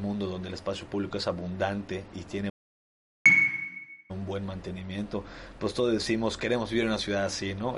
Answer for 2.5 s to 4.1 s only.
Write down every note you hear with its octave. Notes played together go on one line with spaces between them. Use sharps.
C#7